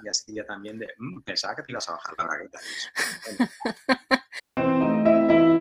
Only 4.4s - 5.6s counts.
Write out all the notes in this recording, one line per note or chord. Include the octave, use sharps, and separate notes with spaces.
E3 C4 C5
A3 D#4 D#5
C4 E4 E5
E3 E4 E5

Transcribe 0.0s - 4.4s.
y así ya también de, mm, pensaba que te ibas a bajar la bragueta.